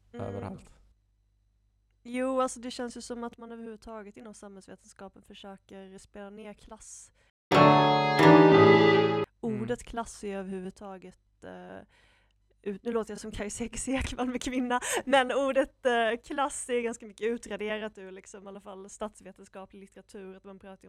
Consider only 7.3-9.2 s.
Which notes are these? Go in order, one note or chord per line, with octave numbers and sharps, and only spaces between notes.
D3 F#3 A3 G#4 G#5 C#6
E3 D4 D#4 G4
A2 G#4 D#6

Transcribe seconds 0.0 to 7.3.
Mm. överallt. Jo, alltså det känns ju som att man överhuvudtaget inom samhällsvetenskapen försöker spela ner klass.